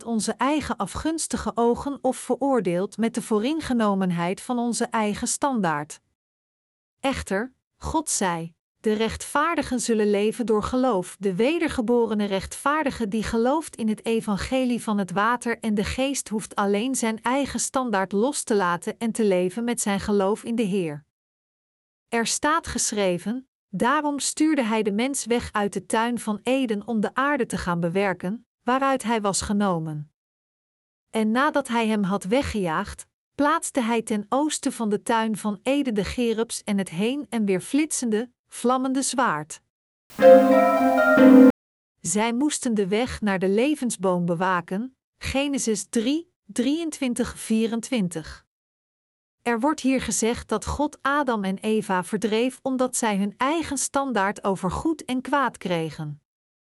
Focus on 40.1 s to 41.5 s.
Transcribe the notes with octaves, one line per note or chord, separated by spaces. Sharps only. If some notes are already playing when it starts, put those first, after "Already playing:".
G#3 C4 C#4 C5 F5
E5 F5 B5 E6 A#6 D7
C4 G5
D#5 F6 A#6
G#3 A3 C4 D4 B4 C5